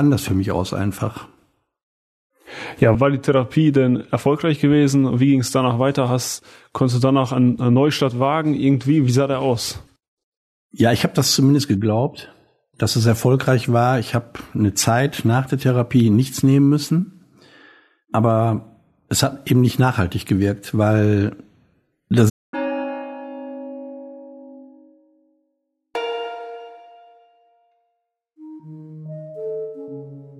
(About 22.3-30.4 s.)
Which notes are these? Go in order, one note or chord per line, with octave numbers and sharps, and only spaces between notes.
C4 D#4 C#5 G#5 A#5
A#4 F5
D#4
D#3
D#5
A4
C#4
C#3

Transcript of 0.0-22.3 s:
anders für mich aus einfach. Ja, war die Therapie denn erfolgreich gewesen? Wie ging es danach weiter? Hast, konntest du danach einen Neustart wagen? Irgendwie, wie sah der aus? Ja, ich habe das zumindest geglaubt, dass es erfolgreich war. Ich habe eine Zeit nach der Therapie nichts nehmen müssen, aber es hat eben nicht nachhaltig gewirkt, weil das